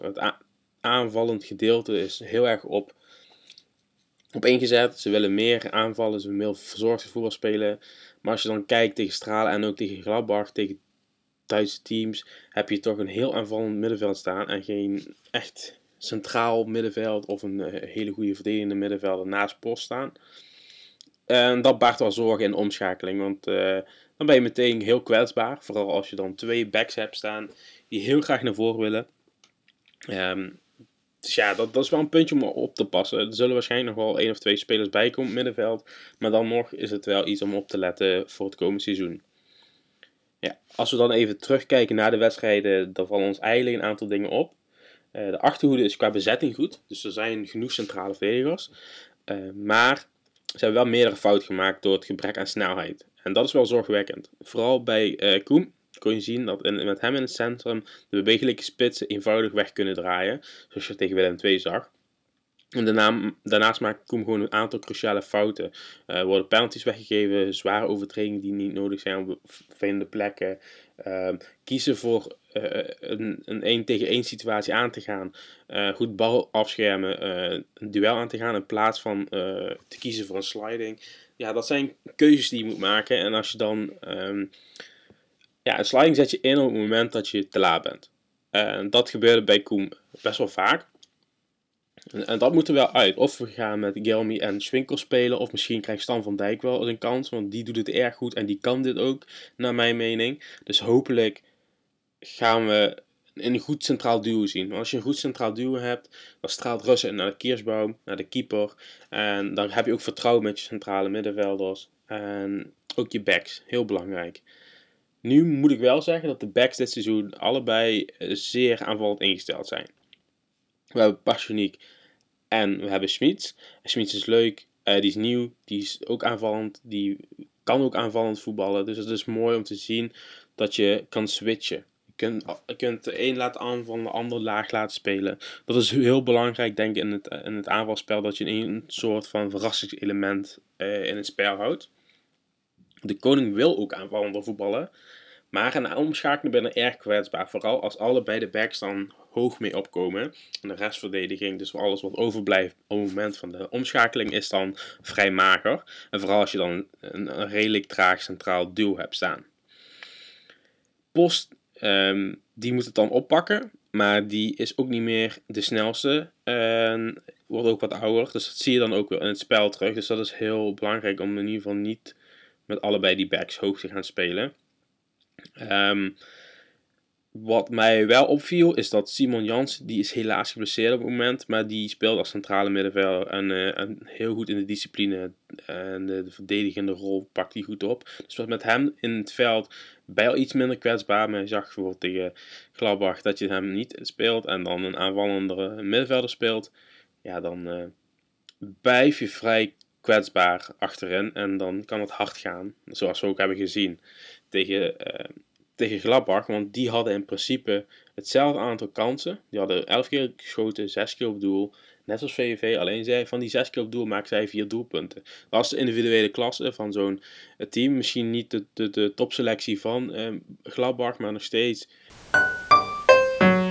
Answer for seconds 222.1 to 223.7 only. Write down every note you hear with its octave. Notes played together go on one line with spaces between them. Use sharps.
F#6
D6
C5
F#3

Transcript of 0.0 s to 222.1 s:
Het aanvallend gedeelte is heel erg op, op ingezet. Ze willen meer aanvallen, ze willen meer verzorgd voetbal spelen. Maar als je dan kijkt tegen Stralen en ook tegen Gladbach, tegen Duitse teams, heb je toch een heel aanvallend middenveld staan en geen echt centraal middenveld of een hele goede verdedigende middenvelder naast post staan. En dat baart wel zorgen in omschakeling, want uh, dan ben je meteen heel kwetsbaar. Vooral als je dan twee backs hebt staan die heel graag naar voren willen. Um, dus ja, dat, is wel een puntje om op te passen. Er zullen waarschijnlijk nog wel één of twee spelers bij komen op middenveld. Maar dan nog is het wel iets om op te letten voor het komende seizoen. Ja, als we dan even terugkijken naar de wedstrijden, dan vallen ons eigenlijk een aantal dingen op. Uh, de achterhoede is qua bezetting goed. Dus er zijn genoeg centrale verdedigers. Uh, maar ze hebben wel meerdere fouten gemaakt door het gebrek aan snelheid. En dat is wel zorgwekkend. Vooral bij uh, Koen kon je zien dat in, met hem in het centrum de bewegelijke spitsen eenvoudig weg kunnen draaien. Zoals je tegen Willem II zag. En daarna, daarnaast maakt Koem gewoon een aantal cruciale fouten. Uh, worden penalties weggegeven, zware overtredingen die niet nodig zijn op vervelende plekken. Uh, kiezen voor uh, een, een 1 tegen 1 situatie aan te gaan. goed bal afschermen, een duel aan te gaan in plaats van te kiezen voor een sliding. Ja, dat zijn keuzes die je moet maken. En als je dan... Um, ja, een sliding zet je in op het moment dat je te laat bent. En dat gebeurde bij Koem best wel vaak. En, dat moet er wel uit. Of we gaan met Gelmi en Swinkel spelen. Of misschien krijgt Stan van Dijk wel een kans. Want die doet het erg goed. En die kan dit ook, naar mijn mening. Dus hopelijk gaan we een goed centraal duo zien. Want als je een goed centraal duo hebt, dan straalt Russen naar de Kiersboom, naar de keeper. En dan heb je ook vertrouwen met je centrale middenvelders. En ook je backs, heel belangrijk. Nu moet ik wel zeggen dat de backs dit seizoen allebei zeer aanvallend ingesteld zijn. We hebben Passioniek en we hebben Schmitz. Schmitz is leuk, uh, die is nieuw, die is ook aanvallend, die kan ook aanvallend voetballen. Dus het is mooi om te zien dat je kan switchen. kunt, je kunt de een laten aanvallen, de ander laag laten spelen. Dat is heel belangrijk, denk ik, in het, in het aanvalspel. Dat je een soort van verrassingselement uh, in het spel houdt. De koning wil ook aanvallender voetballen. Maar een omschakeling ben er erg kwetsbaar. Vooral als allebei de backs dan hoog mee opkomen. En de restverdediging, dus alles wat overblijft op het moment van de omschakeling, is dan vrij mager. En vooral als je dan een, redelijk traag centraal duo hebt staan. Post, um, die moet het dan oppakken. Maar die is ook niet meer de snelste. En wordt ook wat ouder. Dus dat zie je dan ook weer in het spel terug. Dus dat is heel belangrijk om in ieder geval niet met allebei die backs hoog te gaan spelen. Um, wat mij wel opviel is dat Simon Jans, die is helaas geblesseerd op het moment, maar die speelt als centrale middenvelder en, en heel goed in de discipline en de, de, verdedigende rol pakt hij goed op. Dus met hem in het veld bij al iets minder kwetsbaar, maar je zag bijvoorbeeld tegen Gladbach dat je hem niet speelt en dan een aanvallende middenvelder speelt, ja dan uh, blijf je vrij kwetsbaar achterin en dan kan het hard gaan, zoals we ook hebben gezien tegen... Uh, tegen Gladbach, want die hadden in principe hetzelfde aantal kansen. Die hadden 11 keer geschoten, 6 keer op doel. Net als VVV, alleen zij van die 6 keer op doel maakten zij 4 doelpunten. Dat was de individuele klasse van zo'n team. Misschien niet de, de, de topselectie van eh, Gladbach, maar nog steeds